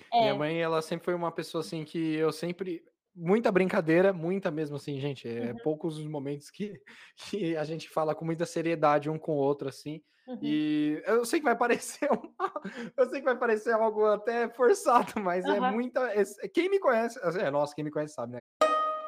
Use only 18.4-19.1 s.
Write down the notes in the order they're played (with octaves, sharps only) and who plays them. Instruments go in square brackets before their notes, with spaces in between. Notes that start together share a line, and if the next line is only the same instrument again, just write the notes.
[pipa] D#5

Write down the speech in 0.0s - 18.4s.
É, Minha mãe, ela sempre foi uma pessoa assim que eu sempre. Muita brincadeira, muita mesmo assim, gente. É Uhum. poucos os momentos que, que a gente fala com muita seriedade um com o outro, assim. uhum. E eu sei que vai parecer uma- eu sei que vai parecer algo até forçado, mas é Aham. muita. é- quem me conhece, assim, é, nossa, quem me conhece sabe, né?